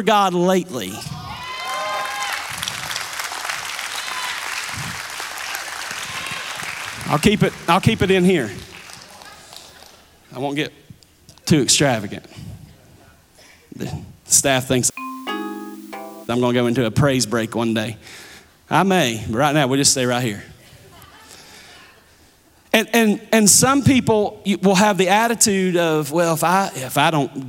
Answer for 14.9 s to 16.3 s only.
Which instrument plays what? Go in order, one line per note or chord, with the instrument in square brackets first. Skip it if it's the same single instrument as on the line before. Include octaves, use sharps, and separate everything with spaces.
[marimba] C4 C6
[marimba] G#3 D#4 E4 [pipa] F#4 G#4
[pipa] C3 E3